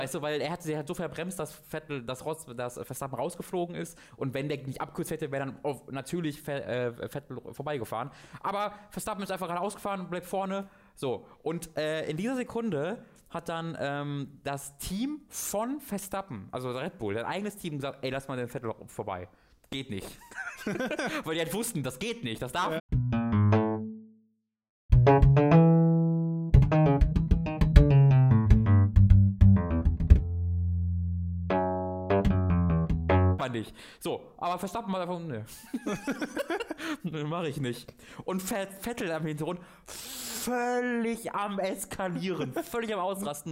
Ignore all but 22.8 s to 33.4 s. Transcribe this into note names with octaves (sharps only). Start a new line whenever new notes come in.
B2
A#2
G#2
A2
B2
C#3
C#3
D3
E3
C#3
D3
D#3
C#3
D#3
E3
E3
D#3
D#3
D3
C#3
C3
A2
A2
G2
G2
G2
G2
F2
E2
E2
E2
E2
F2
F#2
G2
G2
F#2
F2
E2
E2
F#2